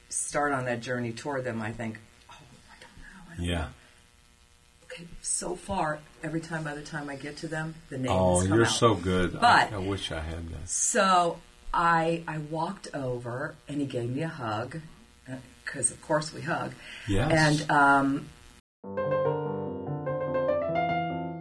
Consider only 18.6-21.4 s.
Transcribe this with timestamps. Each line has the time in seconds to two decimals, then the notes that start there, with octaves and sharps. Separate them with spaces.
18.84 G2
18.97 C5
19.04 D3
19.11 C5
19.25 D3 A#4
19.46 G2
19.66 F2
19.86 D3
20.06 D3 C5
20.20 C5
20.27 F2
20.34 C5
20.48 F2 D5
20.62 E5
20.68 E3
20.75 F5
20.89 E3 F5
21.10 F2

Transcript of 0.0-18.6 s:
start on that journey toward them, I think, oh, I don't know. I don't yeah. Know so far, every time by the time I get to them, the names oh, come you're out. so good. But I, I, wish I had that. So I I walked over and he gave me a hug because of course we hug. Yes. And um,